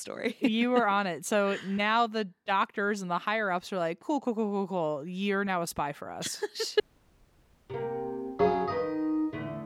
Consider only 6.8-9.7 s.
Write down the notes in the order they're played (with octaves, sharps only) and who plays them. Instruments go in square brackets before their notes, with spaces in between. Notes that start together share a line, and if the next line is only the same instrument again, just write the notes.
[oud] C3 A#3
[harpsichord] C#3 F#3 C#4 [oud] G#4
[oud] D#3 D#4 B4 [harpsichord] D#5
[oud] E2 D3 A3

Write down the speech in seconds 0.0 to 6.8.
story. you were on it. So now the doctors and the higher ups are like, cool, cool, cool, cool, cool. You're now a spy for us.